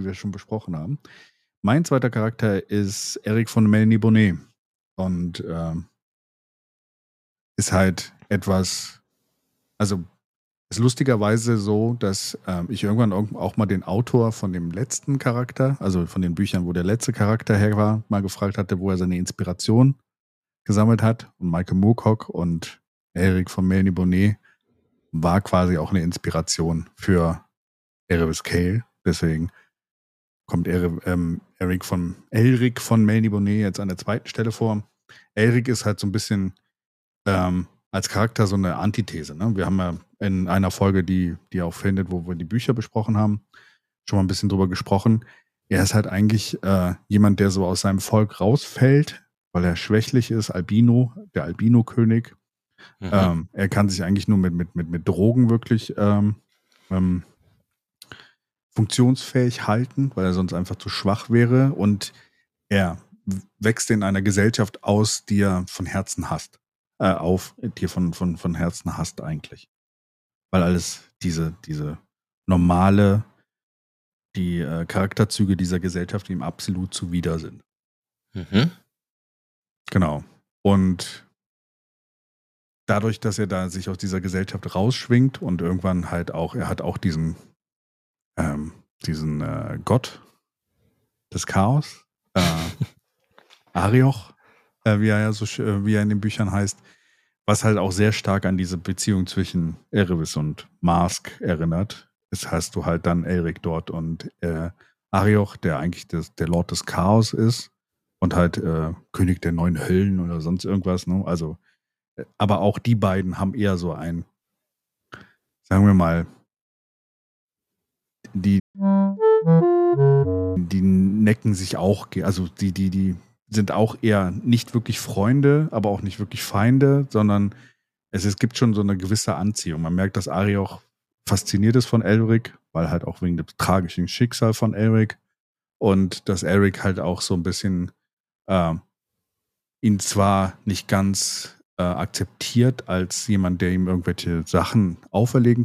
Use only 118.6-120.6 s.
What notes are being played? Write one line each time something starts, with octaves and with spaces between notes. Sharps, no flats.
G3
A4
E3
F4
C#3
F#2